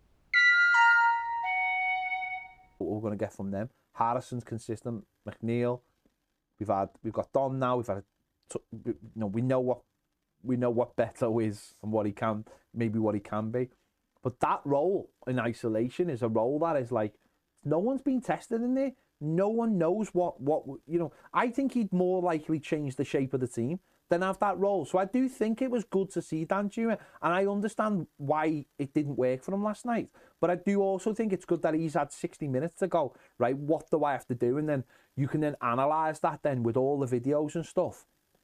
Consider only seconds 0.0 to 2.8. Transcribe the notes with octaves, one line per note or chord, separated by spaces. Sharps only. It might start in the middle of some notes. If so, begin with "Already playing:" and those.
F6 B6
A#5
F#5